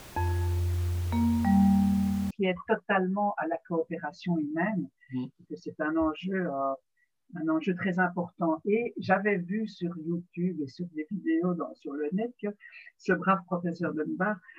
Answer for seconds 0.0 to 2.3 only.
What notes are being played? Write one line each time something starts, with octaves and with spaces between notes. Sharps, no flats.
F2
A#3
G3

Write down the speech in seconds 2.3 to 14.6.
qui est totalement à la coopération humaine, mmh. que c'est un enjeu euh, un enjeu très important. Et j'avais vu sur YouTube et sur des vidéos dans, sur le net que ce brave professeur Dunbar